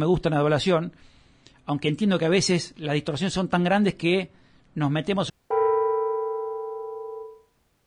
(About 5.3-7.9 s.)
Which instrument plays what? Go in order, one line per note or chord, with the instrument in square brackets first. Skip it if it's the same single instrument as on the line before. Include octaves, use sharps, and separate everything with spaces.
[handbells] A4 A#4 G5 B5